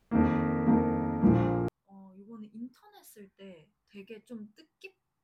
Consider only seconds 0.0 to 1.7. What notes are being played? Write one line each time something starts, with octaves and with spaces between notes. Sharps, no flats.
F2 D#3 A#3
F2 D#3 A#3
A#1 A#2 F3 A#3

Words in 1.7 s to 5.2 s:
어, 이거는 인턴 했을 때 되게 좀 뜻깊